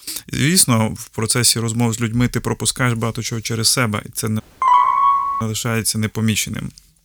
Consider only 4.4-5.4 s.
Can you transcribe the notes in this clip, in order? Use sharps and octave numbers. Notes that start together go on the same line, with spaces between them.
C6
B5
C#6